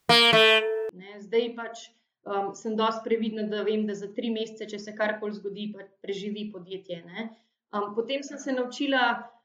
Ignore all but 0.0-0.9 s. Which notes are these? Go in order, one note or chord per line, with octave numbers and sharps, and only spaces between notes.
A#3
A3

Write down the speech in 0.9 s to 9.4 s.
Ne. Zdaj pač um, sem dosti previdna, da vem, da za tri mesece, če se karkoli zgodi, pa preživi podjetje. Um, potem sem se naučila